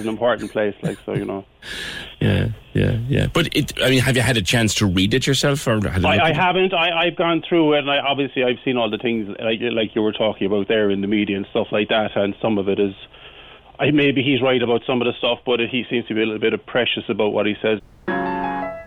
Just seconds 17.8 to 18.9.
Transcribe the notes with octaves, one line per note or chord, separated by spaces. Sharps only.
C#2 C#3 F#3 G#6
A5
G#5
E5